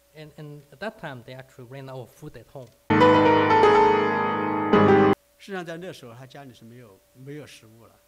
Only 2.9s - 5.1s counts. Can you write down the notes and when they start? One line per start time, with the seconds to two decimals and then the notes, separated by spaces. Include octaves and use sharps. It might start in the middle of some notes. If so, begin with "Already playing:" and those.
Already playing: A#1 G#2 D#3 A4
3.00 B4
3.15 B4
3.25 A#4
3.50 A4
3.63 G#4
3.75 A4
4.72 G#1 G#2 D#3 G3 C4 G#4
4.88 G4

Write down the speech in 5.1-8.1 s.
实际上在那时候，他家里是没有没有食物了。